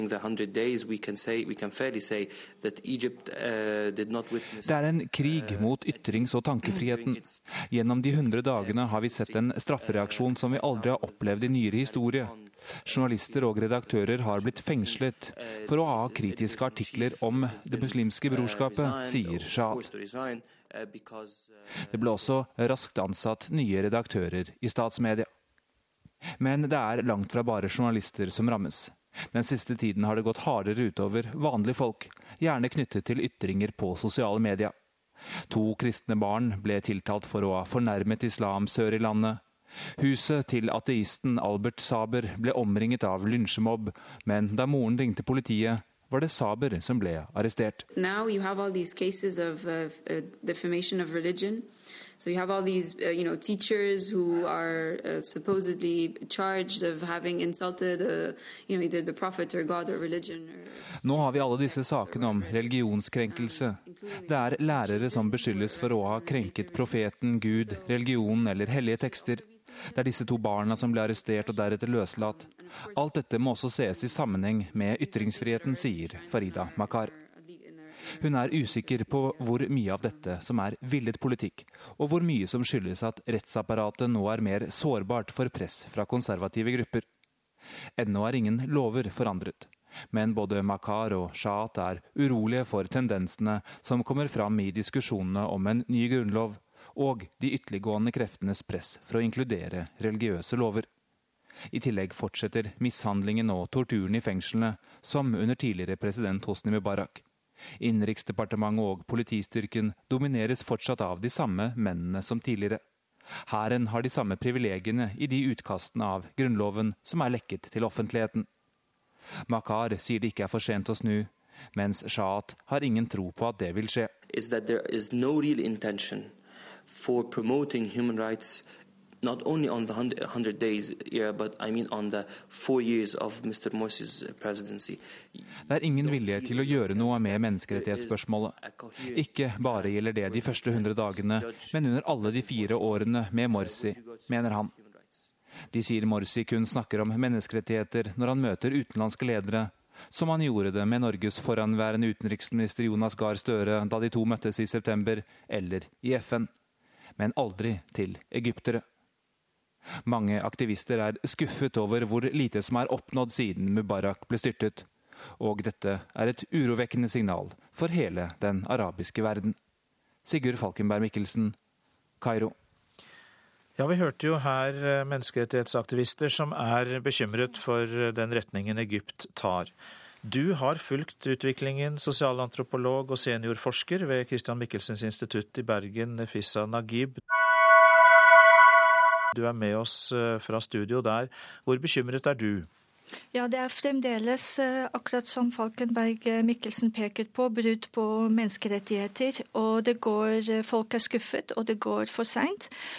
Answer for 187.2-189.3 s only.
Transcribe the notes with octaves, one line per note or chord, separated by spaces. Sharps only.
E5 B5 C#6 F#6